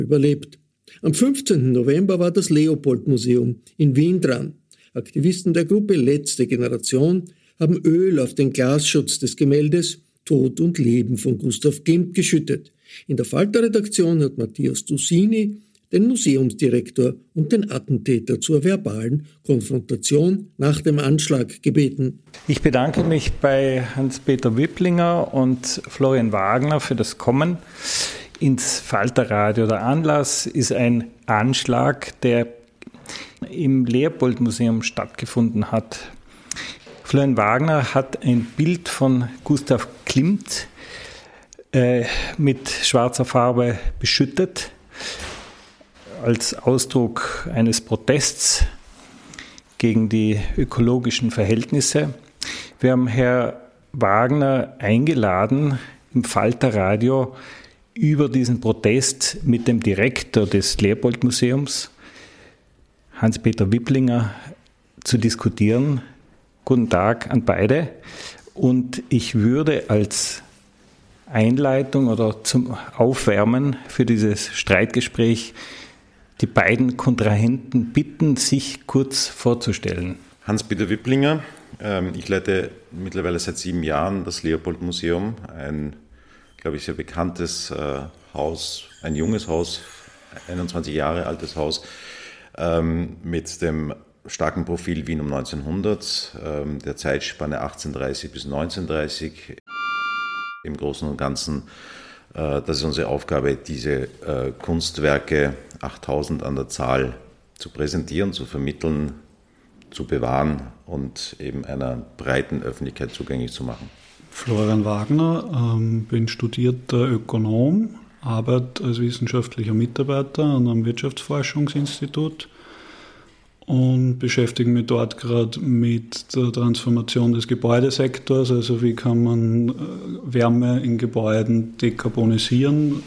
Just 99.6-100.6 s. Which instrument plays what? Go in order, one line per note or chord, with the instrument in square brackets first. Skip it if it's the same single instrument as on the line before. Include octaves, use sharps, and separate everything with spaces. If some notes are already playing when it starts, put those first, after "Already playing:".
[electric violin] D6 F6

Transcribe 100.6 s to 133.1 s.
im Großen und Ganzen. Äh, das ist unsere Aufgabe, diese äh, Kunstwerke, 8000 an der Zahl, zu präsentieren, zu vermitteln, zu bewahren und eben einer breiten Öffentlichkeit zugänglich zu machen. Florian Wagner, ähm, bin studierter Ökonom, arbeite als wissenschaftlicher Mitarbeiter an einem Wirtschaftsforschungsinstitut und beschäftige mich dort gerade mit der Transformation des Gebäudesektors, also wie kann man äh, Wärme in Gebäuden dekarbonisieren,